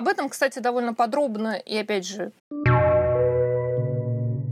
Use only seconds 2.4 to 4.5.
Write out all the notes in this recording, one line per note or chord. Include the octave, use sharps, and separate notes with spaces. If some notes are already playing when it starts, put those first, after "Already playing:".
D4
F2 B2
B4
A#2 C#3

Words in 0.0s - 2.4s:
Об этом, кстати, довольно подробно и, опять же,